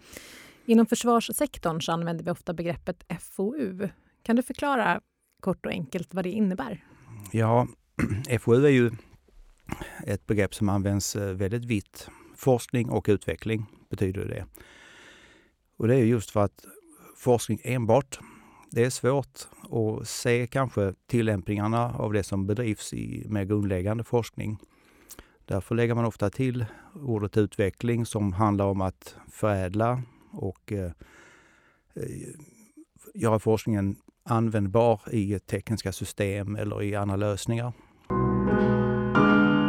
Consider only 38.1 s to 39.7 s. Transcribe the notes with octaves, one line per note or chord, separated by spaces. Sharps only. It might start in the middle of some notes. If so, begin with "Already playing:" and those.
Already playing: C2 B2 B3 C6
B2 G#3 B3
D3 G#3 B3 D6 F6